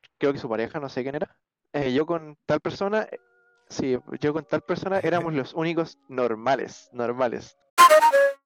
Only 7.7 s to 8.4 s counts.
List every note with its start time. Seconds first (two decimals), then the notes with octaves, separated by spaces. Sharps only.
7.79 C6
7.90 D#5
8.01 A#5
8.12 C#5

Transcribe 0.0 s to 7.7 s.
creo que su pareja, no sé quién era, eh, yo con tal persona, sí, yo con tal persona éramos los únicos normales, normales.